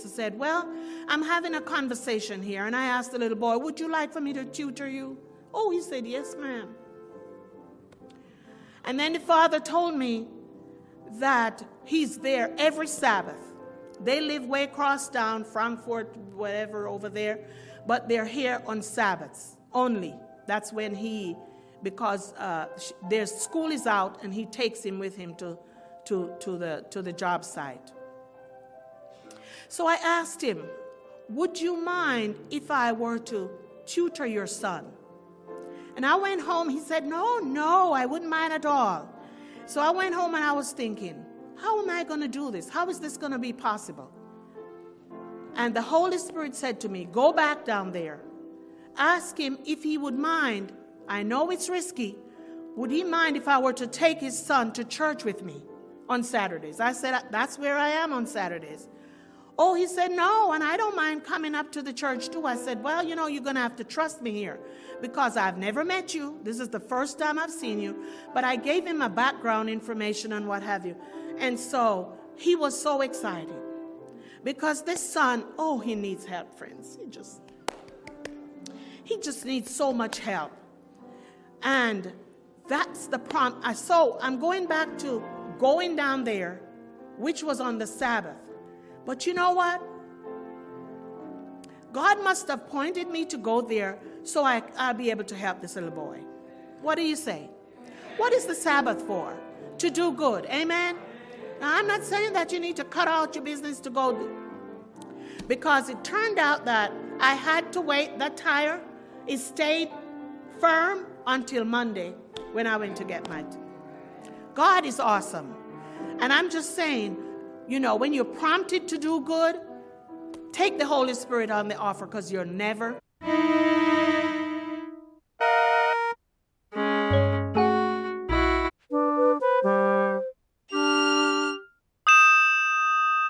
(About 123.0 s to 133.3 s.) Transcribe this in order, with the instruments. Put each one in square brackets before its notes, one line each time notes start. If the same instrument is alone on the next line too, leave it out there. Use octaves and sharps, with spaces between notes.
[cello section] D#4 E4
[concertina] A#4 [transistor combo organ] D#5 F#5 [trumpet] F5
[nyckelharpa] G#3 C#4
[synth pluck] G2 C#5
[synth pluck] A3 G#4 F#5 [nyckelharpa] F#4
[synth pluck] A#1 D#5 [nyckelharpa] E4 F#4
[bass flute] D4 [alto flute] B4
[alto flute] B4
[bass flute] B4 [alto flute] C5
[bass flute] G3
[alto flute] D4 [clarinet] G4 [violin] F6 F7
[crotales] D#6 G6 E7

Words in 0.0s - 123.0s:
I said, Well, I'm having a conversation here. And I asked the little boy, Would you like for me to tutor you? Oh, he said, Yes, ma'am. And then the father told me that he's there every Sabbath. They live way across town, Frankfurt, whatever over there, but they're here on Sabbaths only. That's when he, because uh, their school is out and he takes him with him to, to, to, the, to the job site. So I asked him, Would you mind if I were to tutor your son? And I went home. He said, No, no, I wouldn't mind at all. So I went home and I was thinking, How am I going to do this? How is this going to be possible? And the Holy Spirit said to me, Go back down there. Ask him if he would mind. I know it's risky. Would he mind if I were to take his son to church with me on Saturdays? I said, That's where I am on Saturdays. Oh, he said, No, and I don't mind coming up to the church too. I said, Well, you know, you're going to have to trust me here because I've never met you. This is the first time I've seen you. But I gave him a background information and what have you. And so he was so excited because this son, oh, he needs help, friends. He just, he just needs so much help. And that's the prompt. I so I'm going back to going down there, which was on the Sabbath. But you know what? God must have pointed me to go there so I, I'll be able to help this little boy. What do you say? What is the Sabbath for? To do good. Amen? Now, I'm not saying that you need to cut out your business to go do. Because it turned out that I had to wait. That tire, it stayed firm until Monday when I went to get my. T- God is awesome. And I'm just saying, you know, when you're prompted to do good, take the Holy Spirit on the offer because you're never